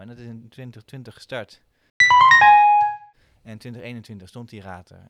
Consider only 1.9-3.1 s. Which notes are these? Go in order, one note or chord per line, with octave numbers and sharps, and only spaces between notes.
B6
B5
C6
A#6
G#5